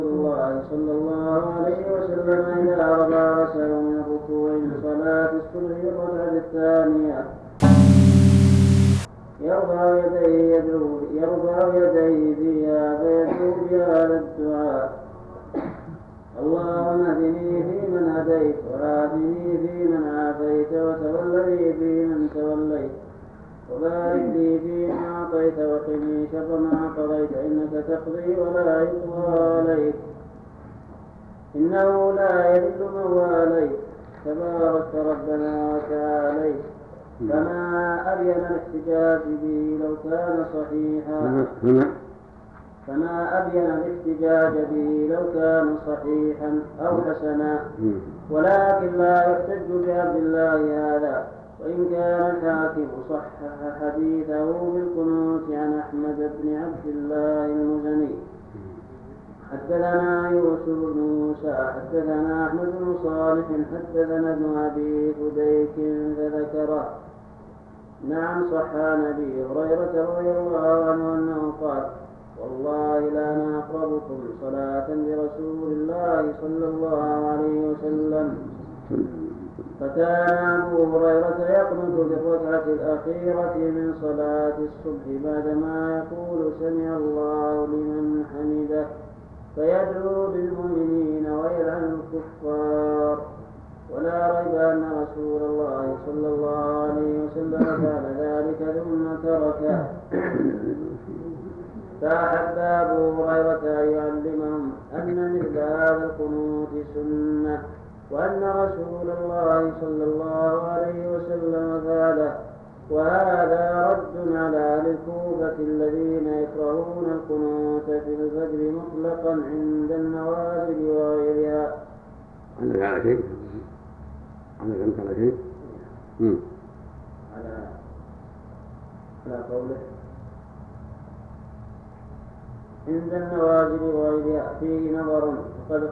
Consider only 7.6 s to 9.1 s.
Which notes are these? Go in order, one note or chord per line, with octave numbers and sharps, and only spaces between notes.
F#2 C3 G3